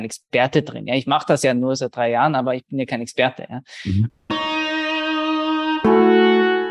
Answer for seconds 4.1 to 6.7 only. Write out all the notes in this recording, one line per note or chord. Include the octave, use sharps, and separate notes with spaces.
D#4 C#5
A3 E4 F#4 A4 G#5